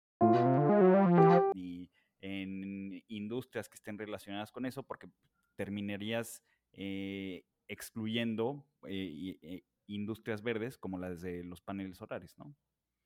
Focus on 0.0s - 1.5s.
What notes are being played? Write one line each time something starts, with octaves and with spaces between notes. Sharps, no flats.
A2 F4
B2
C3
D3
G#3
F#3
G3
F3
E3 G4
F3